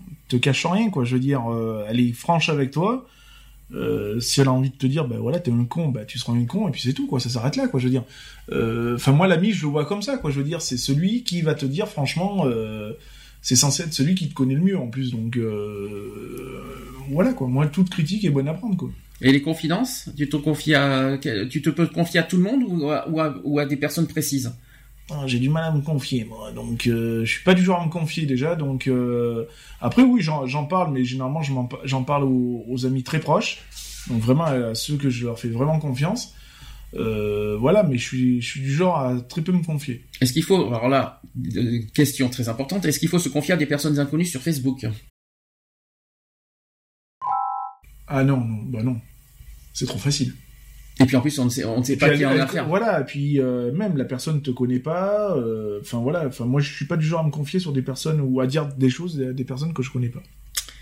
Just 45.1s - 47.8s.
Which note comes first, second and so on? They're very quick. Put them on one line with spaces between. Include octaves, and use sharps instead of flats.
C6 B5 G#5 G5 E6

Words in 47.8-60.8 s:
Ah non, non, bah non. C'est trop facile. Et puis en plus, on ne sait, on ne sait pas qui en a affaire. Voilà, et puis euh, même la personne te connaît pas. euh, Enfin voilà, enfin moi je suis pas du genre à me confier sur des personnes ou à dire des choses à des personnes que je connais pas.